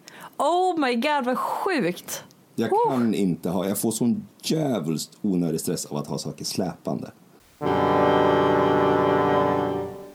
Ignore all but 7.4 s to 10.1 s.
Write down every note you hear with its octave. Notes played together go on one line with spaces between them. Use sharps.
F#2 B2 D3 G3